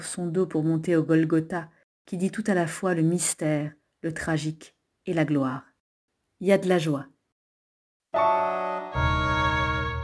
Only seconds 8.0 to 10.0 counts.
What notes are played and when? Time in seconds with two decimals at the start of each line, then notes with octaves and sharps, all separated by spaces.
8.14 F#3 D4 D#5 E5 A5 C#6
8.95 D#1 C2 D#4 A#4 C#5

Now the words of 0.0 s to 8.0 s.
son dos pour monter au Golgotha qui dit tout à la fois le mystère, le tragique et la gloire. Il y a de la joie.